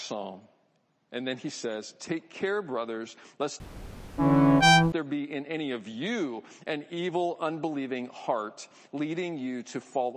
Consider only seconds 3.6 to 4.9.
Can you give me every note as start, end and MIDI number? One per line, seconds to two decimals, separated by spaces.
4.19 4.61 50
4.19 4.61 52
4.19 4.61 61
4.61 4.87 52
4.61 4.79 79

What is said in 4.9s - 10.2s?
there be in any of you an evil, unbelieving heart leading you to fall